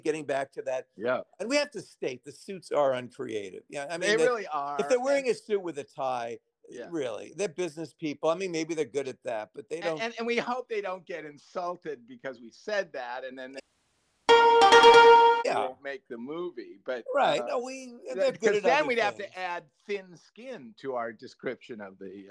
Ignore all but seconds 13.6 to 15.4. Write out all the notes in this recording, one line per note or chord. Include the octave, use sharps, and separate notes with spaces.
A#4
G4
A#4
A#4
A#4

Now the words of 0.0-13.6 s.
getting back to that, yeah, and we have to state the suits are uncreative. Yeah, I mean, they the- really are. if they're wearing and- a suit with a tie, Yeah. Really, they're business people. I mean, maybe they're good at that, but they don't. And, and, we hope they don't get insulted because we said that, and then they